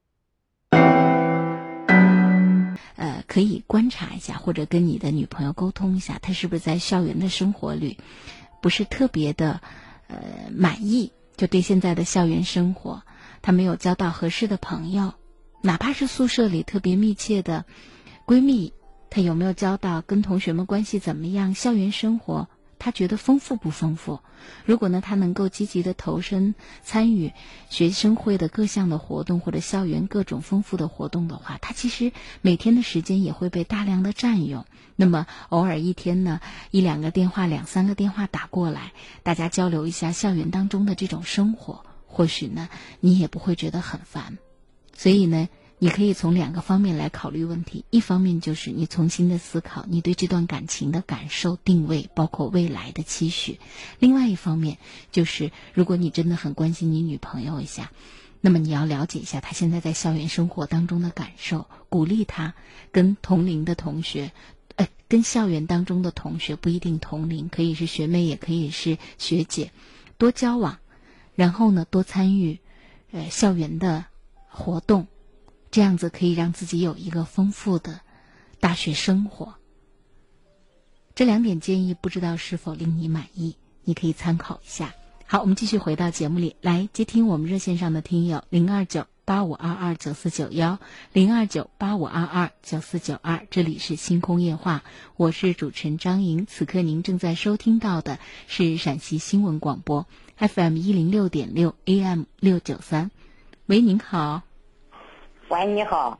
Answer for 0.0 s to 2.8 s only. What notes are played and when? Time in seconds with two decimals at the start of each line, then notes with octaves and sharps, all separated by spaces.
0.73 E3 C4 C#5 F#5 C7
1.89 F#3 B3 D4 G6 B6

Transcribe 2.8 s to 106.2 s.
呃，可以观察一下，或者跟你的女朋友沟通一下，她是不是在校园的生活里不是特别的呃满意，就对现在的校园生活，她没有交到合适的朋友。哪怕是宿舍里特别密切的闺蜜，她有没有交到？跟同学们关系怎么样？校园生活他觉得丰富不丰富？如果呢，他能够积极的投身参与学生会的各项的活动或者校园各种丰富的活动的话，他其实每天的时间也会被大量的占用。那么偶尔一天呢，一两个电话、两三个电话打过来，大家交流一下校园当中的这种生活，或许呢，你也不会觉得很烦。所以呢，你可以从两个方面来考虑问题。一方面就是你重新的思考你对这段感情的感受、定位，包括未来的期许；另外一方面就是，如果你真的很关心你女朋友一下，那么你要了解一下她现在在校园生活当中的感受，鼓励她跟同龄的同学，呃，跟校园当中的同学不一定同龄，可以是学妹，也可以是学姐，多交往，然后呢，多参与，呃，校园的。活动，这样子可以让自己有一个丰富的大学生活。这两点建议不知道是否令你满意，你可以参考一下。好，我们继续回到节目里来接听我们热线上的听友零二九八五二二九四九幺零二九八五二二九四九二，这里是星空夜话，我是主持人张莹。此刻您正在收听到的是陕西新闻广播 FM 一零六点六 AM 六九三。喂，您好。喂，你好。